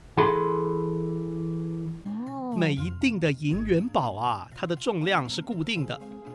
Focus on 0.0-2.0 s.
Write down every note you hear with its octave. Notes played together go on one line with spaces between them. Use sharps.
E3 G#4 A4 B5 C6